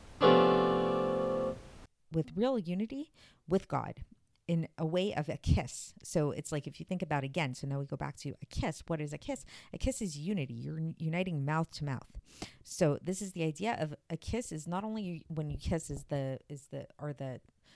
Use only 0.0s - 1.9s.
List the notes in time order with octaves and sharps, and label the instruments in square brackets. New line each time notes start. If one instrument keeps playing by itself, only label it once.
[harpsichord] C3 F3 A3 B3 C#4 D4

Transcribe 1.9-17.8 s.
with real unity with God in a way of a kiss. So it's like if you think about again, so now we go back to a kiss. What is a kiss? A kiss is unity. You're uniting mouth to mouth. So this is the idea of a kiss is not only when you kiss is the is the or the